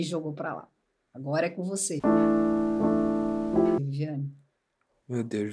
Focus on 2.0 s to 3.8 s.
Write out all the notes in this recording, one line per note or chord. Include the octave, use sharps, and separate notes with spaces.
E3 A3 D4
E3 A3 D4
F3 A3 E4 G4